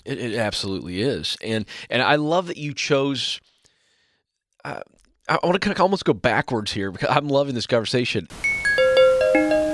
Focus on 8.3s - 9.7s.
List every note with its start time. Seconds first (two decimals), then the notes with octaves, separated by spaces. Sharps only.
8.44 C#7
8.65 G#6
8.78 C5
8.97 C5
9.21 D#5
9.35 D#4
9.51 D#5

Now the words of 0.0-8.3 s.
It, it, absolutely is, and and I love that you chose. Uh, I want to kind of almost go backwards here because I'm loving this conversation.